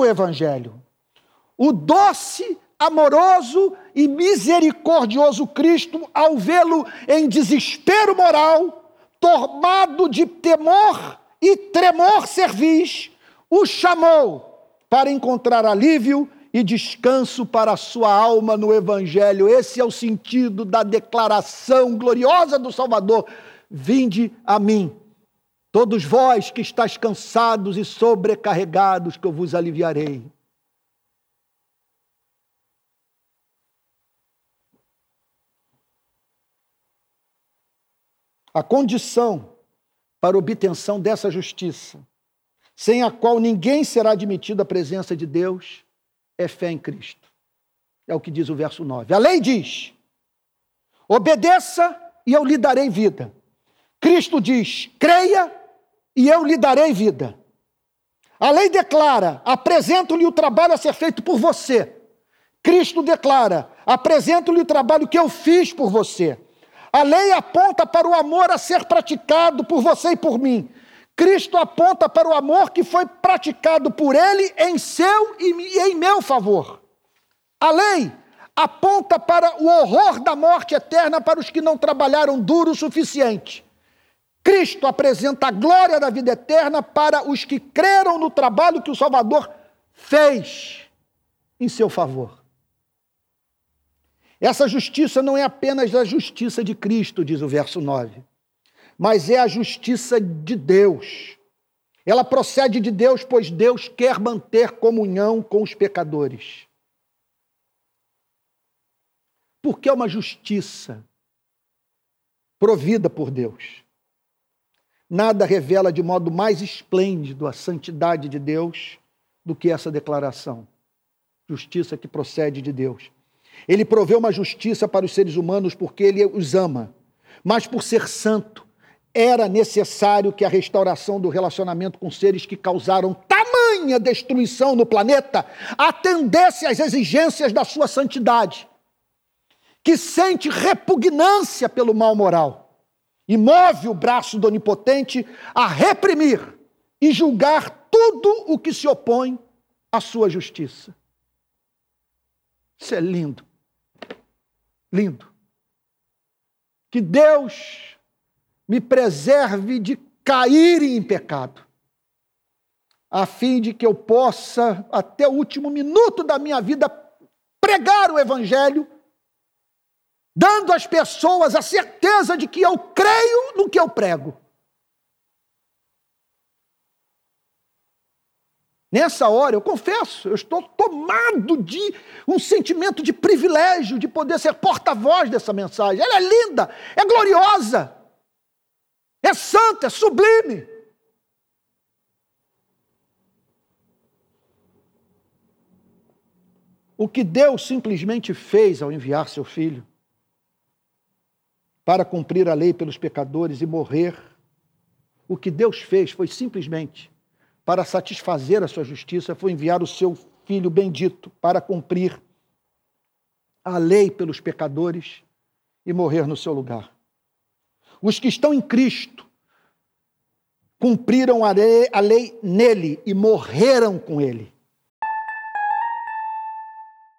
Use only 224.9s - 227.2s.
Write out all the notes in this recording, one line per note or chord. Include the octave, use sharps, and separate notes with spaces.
A5
A5
G#5
A5
A#5
A5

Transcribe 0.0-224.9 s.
o Evangelho. O doce, amoroso e misericordioso Cristo, ao vê-lo em desespero moral, tomado de temor e tremor cervis, o chamou para encontrar alívio e descanso para a sua alma no Evangelho. Esse é o sentido da declaração gloriosa do Salvador: Vinde a mim, todos vós que estáis cansados e sobrecarregados, que eu vos aliviarei. A condição para obtenção dessa justiça, sem a qual ninguém será admitido à presença de Deus, é fé em Cristo. É o que diz o verso 9. A lei diz: obedeça e eu lhe darei vida. Cristo diz: creia e eu lhe darei vida. A lei declara: apresento-lhe o trabalho a ser feito por você. Cristo declara: apresento-lhe o trabalho que eu fiz por você. A lei aponta para o amor a ser praticado por você e por mim. Cristo aponta para o amor que foi praticado por ele em seu e em meu favor. A lei aponta para o horror da morte eterna para os que não trabalharam duro o suficiente. Cristo apresenta a glória da vida eterna para os que creram no trabalho que o Salvador fez em seu favor. Essa justiça não é apenas a justiça de Cristo, diz o verso 9 mas é a justiça de Deus. Ela procede de Deus, pois Deus quer manter comunhão com os pecadores. Porque é uma justiça provida por Deus. Nada revela de modo mais esplêndido a santidade de Deus do que essa declaração. Justiça que procede de Deus. Ele proveu uma justiça para os seres humanos porque ele os ama, mas por ser santo, era necessário que a restauração do relacionamento com seres que causaram tamanha destruição no planeta atendesse às exigências da sua santidade, que sente repugnância pelo mal moral e move o braço do Onipotente a reprimir e julgar tudo o que se opõe à sua justiça. Isso é lindo. Lindo. Que Deus me preserve de cair em pecado, a fim de que eu possa, até o último minuto da minha vida, pregar o Evangelho, dando às pessoas a certeza de que eu creio no que eu prego. Nessa hora, eu confesso, eu estou tomado de um sentimento de privilégio de poder ser porta-voz dessa mensagem. Ela é linda, é gloriosa é santo, é sublime. O que Deus simplesmente fez ao enviar seu filho para cumprir a lei pelos pecadores e morrer o que Deus fez foi simplesmente para satisfazer a sua justiça, foi enviar o seu filho bendito para cumprir a lei pelos pecadores e morrer no seu lugar. Os que estão em Cristo cumpriram a lei, a lei nele e morreram com ele.